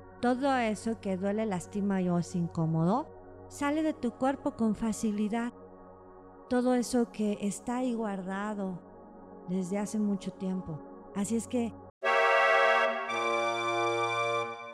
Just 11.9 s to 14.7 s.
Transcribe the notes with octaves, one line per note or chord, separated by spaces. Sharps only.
A#3 G4 C#5 E5
A#2 D6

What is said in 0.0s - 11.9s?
todo eso que duele, lastima o es incómodo, sale de tu cuerpo con facilidad todo eso que está ahí guardado desde hace mucho tiempo. Así es que